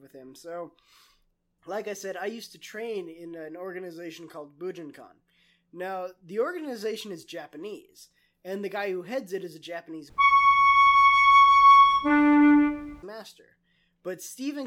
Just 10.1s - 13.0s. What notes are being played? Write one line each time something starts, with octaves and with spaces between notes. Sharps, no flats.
C#6
D4